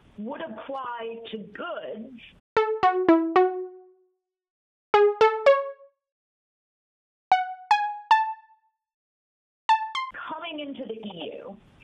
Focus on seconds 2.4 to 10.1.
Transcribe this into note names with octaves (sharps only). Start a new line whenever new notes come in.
A4
F#4
E4
F#4
G#4
A4
C#5
F#5
G#5
A5
A5
C6